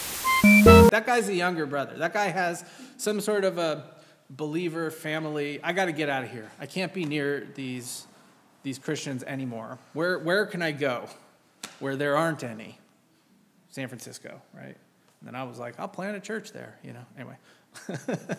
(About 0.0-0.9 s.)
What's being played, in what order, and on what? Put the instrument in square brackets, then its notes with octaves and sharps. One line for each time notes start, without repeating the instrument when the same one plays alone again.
[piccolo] C6
[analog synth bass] G#3 [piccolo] D7
[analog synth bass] F2 [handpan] F3 G#3 A#4 [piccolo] E5